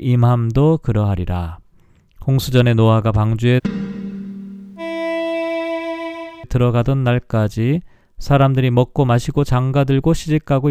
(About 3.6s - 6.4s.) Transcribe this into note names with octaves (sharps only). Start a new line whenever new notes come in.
G3 A#3
E4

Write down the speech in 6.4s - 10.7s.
들어가던 날까지 사람들이 먹고 마시고 장가들고 시집가고